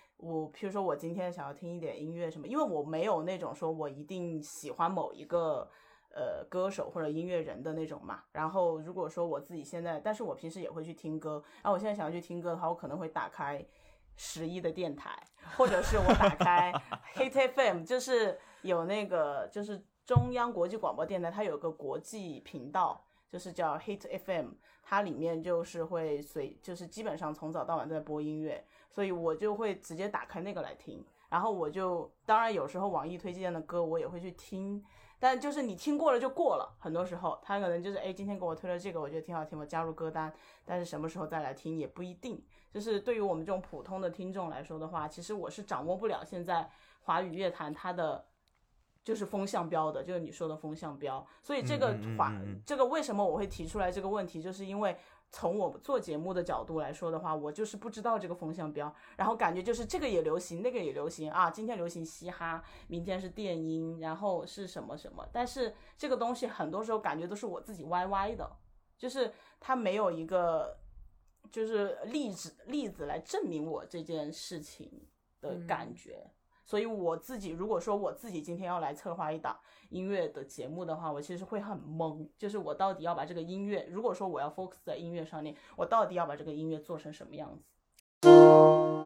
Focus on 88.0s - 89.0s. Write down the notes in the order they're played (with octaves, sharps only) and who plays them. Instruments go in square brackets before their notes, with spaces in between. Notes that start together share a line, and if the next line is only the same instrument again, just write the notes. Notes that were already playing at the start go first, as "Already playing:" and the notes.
[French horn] D#3 [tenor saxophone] F4